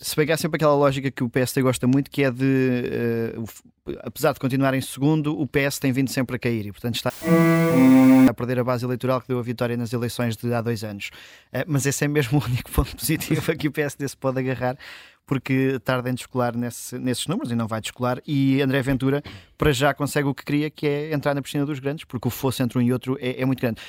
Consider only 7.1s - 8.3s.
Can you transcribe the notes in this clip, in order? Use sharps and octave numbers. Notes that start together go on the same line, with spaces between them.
E3
C3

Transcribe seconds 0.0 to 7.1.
Se pegar sempre aquela lógica que o PSD gosta muito, que é de, uh, apesar de continuar em segundo, o PS tem vindo sempre a cair e, portanto, está